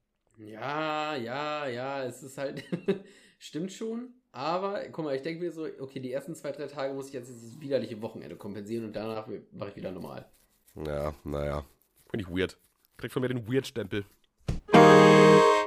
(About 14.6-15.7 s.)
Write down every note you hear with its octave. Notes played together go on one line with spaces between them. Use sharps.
G2 D#3 A#3 D#4 G#4 A#4 C5 C#6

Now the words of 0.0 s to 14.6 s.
Ja, ja, ja, es ist halt, stimmt schon. Aber, guck mal, ich denke mir so, okay, die ersten zwei, drei Tage muss ich jetzt dieses widerliche Wochenende kompensieren und danach mache ich wieder normal. Ja, naja. Finde ich weird. Krieg von mir den Weird-Stempel.